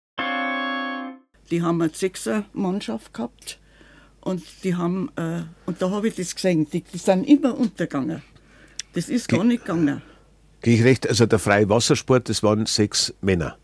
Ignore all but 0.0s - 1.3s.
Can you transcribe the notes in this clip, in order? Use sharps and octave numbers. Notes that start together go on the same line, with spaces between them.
C4 D4 F4 C#5